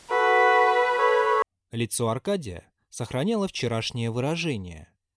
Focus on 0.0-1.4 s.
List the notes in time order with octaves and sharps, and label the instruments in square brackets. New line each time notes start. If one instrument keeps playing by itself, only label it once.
[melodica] F#4 A4 [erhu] B4
[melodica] A4 C#5 [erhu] B4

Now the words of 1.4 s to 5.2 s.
Лицо Аркадия сохраняло вчерашнее выражение.